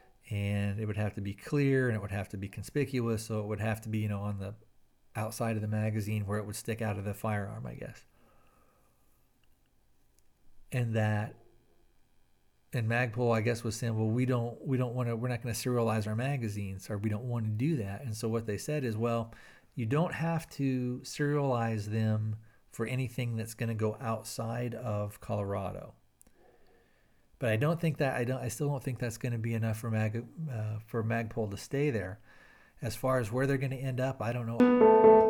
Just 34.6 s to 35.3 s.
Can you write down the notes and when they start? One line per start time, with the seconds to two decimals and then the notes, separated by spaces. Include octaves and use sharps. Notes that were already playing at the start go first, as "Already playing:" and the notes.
Already playing: B3
34.81 A3
35.04 A3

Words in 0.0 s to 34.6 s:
and it would have to be clear and it would have to be conspicuous. So it would have to be, you know, on the outside of the magazine where it would stick out of the firearm, I guess. And that and Magpul, I guess, was saying, well, we don't, we don't want to, we're not going to serialize our magazines, or we don't want to do that. And so what they said is, well, you don't have to serialize them for anything that's going to go outside of Colorado. But I don't think that I don't. I still don't think that's going to be enough for Mag uh, for Magpul to stay there. As far as where they're going to end up, I don't know.